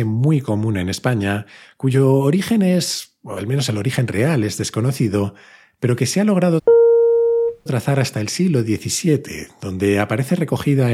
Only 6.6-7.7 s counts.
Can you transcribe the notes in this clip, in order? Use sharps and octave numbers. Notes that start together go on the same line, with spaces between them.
A#4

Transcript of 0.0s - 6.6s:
muy común en España cuyo origen es, o al menos el origen real es desconocido, pero que se ha logrado